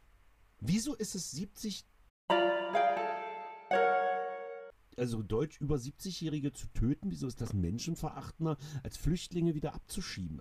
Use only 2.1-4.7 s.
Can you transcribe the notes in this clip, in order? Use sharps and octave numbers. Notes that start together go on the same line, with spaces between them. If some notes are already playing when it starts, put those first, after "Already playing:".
F4 D5 A#5 B5
G#4 F5 G5
A4
A#4 C#5 F#5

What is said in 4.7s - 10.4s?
also Deutsch über 70-Jährige zu töten? Wieso ist das menschenverachtender, als Flüchtlinge wieder abzuschieben?